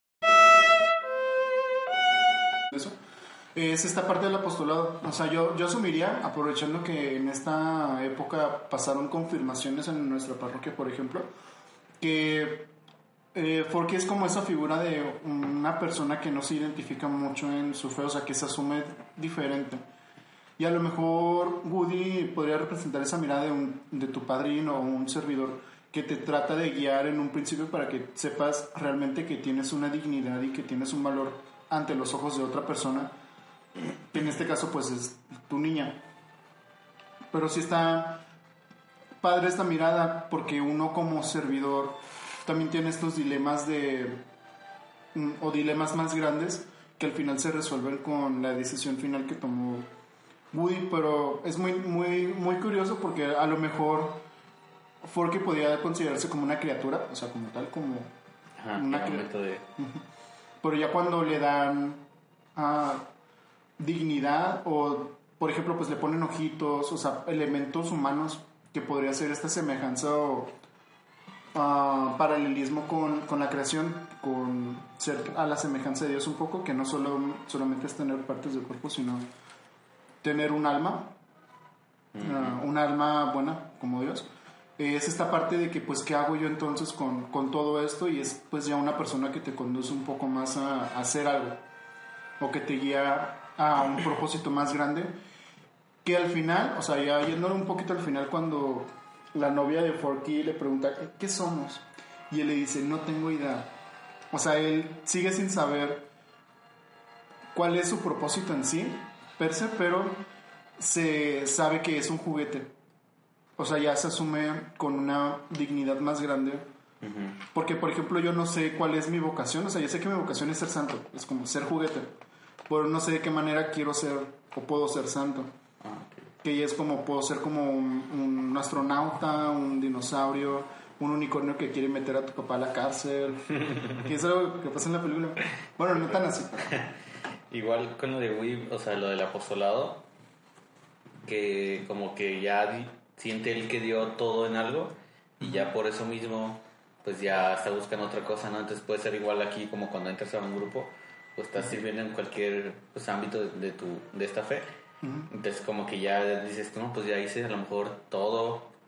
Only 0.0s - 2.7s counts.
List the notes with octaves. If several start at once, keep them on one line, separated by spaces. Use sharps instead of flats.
E5
C5
F#5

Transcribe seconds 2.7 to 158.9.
de eso, es esta parte del apostolado. O sea, yo, yo asumiría, aprovechando que en esta época pasaron confirmaciones en nuestra parroquia, por ejemplo, que eh, porque es como esa figura de una persona que no se identifica mucho en su fe, o sea, que se asume diferente. Y a lo mejor Woody podría representar esa mirada de, un, de tu padrino o un servidor que te trata de guiar en un principio para que sepas realmente que tienes una dignidad y que tienes un valor ante los ojos de otra persona, que en este caso pues es tu niña. Pero sí está padre esta mirada porque uno como servidor también tiene estos dilemas de mm, o dilemas más grandes que al final se resuelven con la decisión final que tomó Woody, pero es muy muy muy curioso porque a lo mejor Forky podía considerarse como una criatura, o sea, como tal, como Ajá, Una en el cri- momento de... pero ya cuando le dan ah, dignidad o por ejemplo pues le ponen ojitos o sea elementos humanos que podría ser esta semejanza o ah, paralelismo con, con la creación con ser a la semejanza de Dios un poco que no solo solamente es tener partes del cuerpo sino tener un alma ah, un alma buena como Dios. Es esta parte de que pues qué hago yo entonces con, con todo esto y es pues ya una persona que te conduce un poco más a, a hacer algo o que te guía a un propósito más grande que al final, o sea, ya un poquito al final cuando la novia de Forky le pregunta "¿Qué- ¿qué somos? y él le dice no tengo idea o sea, él sigue sin saber cuál es su propósito en sí, per se, pero se sabe que es un juguete. O sea, ya se asume con una dignidad más grande. Porque, por ejemplo, yo no sé cuál es mi vocación. O sea, yo sé que mi vocación es ser santo. Es como ser juguete. Pero no sé de qué manera quiero ser o puedo ser santo. Ah. Que ya es como, puedo ser como un, un astronauta, un dinosaurio, un unicornio que quiere meter a tu papá a la cárcel. que es algo que pasa en la película. Bueno, no tan así. pero- Igual con lo de Woody, o sea, lo del apostolado, que como que ya siente él que dio todo en algo y ya por eso mismo, pues ya está buscando otra cosa, ¿no? Entonces puede ser igual aquí como cuando entras a un grupo, pues estás sirviendo en cualquier pues, ámbito de, de tu, de esta fe. Entonces como que ya dices, no, pues ya hice a lo mejor todo